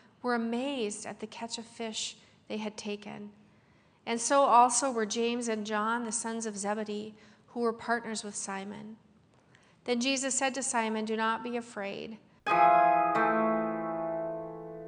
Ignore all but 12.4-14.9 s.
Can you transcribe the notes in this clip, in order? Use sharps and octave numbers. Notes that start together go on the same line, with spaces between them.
E3 F3 G#4 G#5
E3 A3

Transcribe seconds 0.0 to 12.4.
were amazed at the catch of fish they had taken. And so also were James and John, the sons of Zebedee, who were partners with Simon. Then Jesus said to Simon, Do not be afraid.